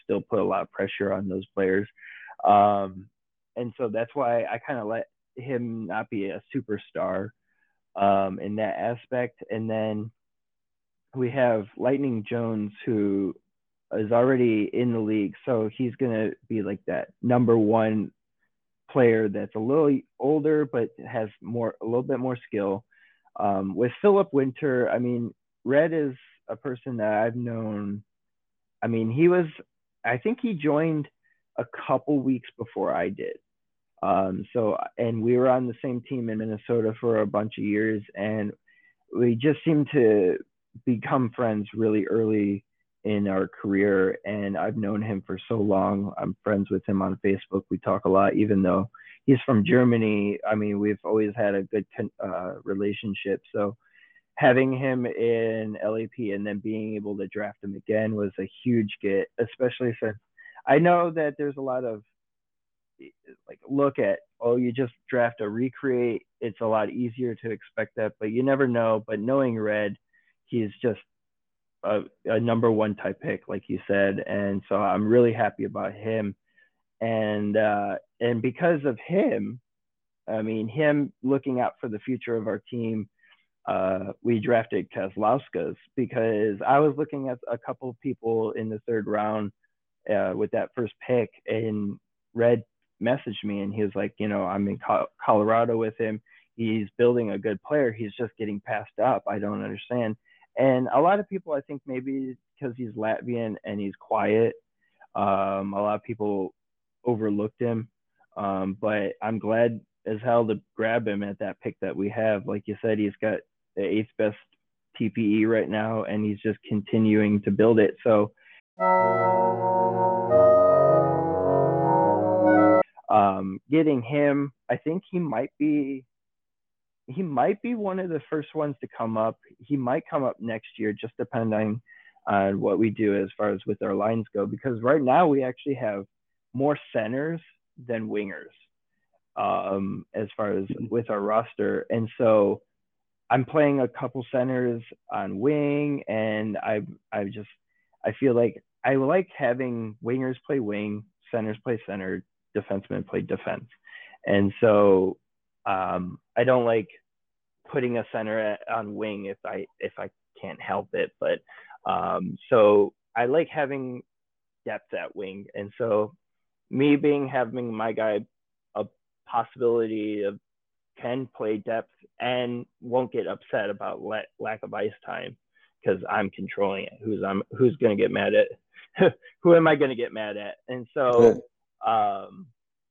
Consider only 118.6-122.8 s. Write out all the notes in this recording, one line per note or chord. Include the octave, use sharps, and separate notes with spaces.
F#3 E5
A#2
F#3
A#2
F#3
A#2
F#3
A#2
F#2 D#5
F#2
C#3
E3
F#2
F#2
C#3
E3
F#3
G#2
F#3
G#2
F#5
F#3 E5